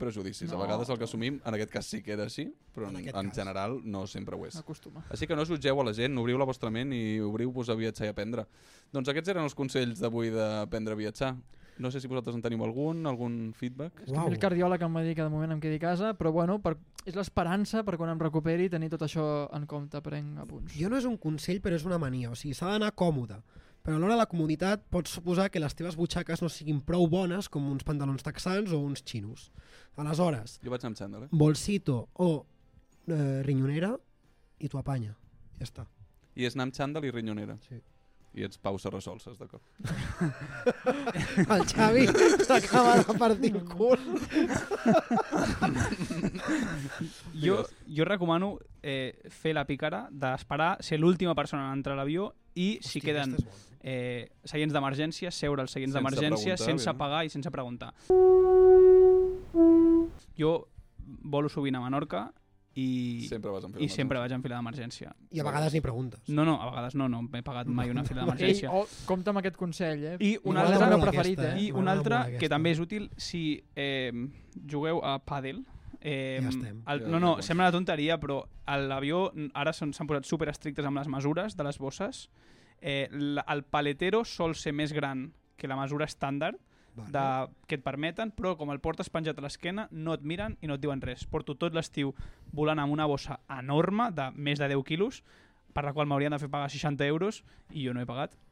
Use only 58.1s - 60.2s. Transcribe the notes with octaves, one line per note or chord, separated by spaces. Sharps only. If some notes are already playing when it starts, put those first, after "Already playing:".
Already playing: F#4
E4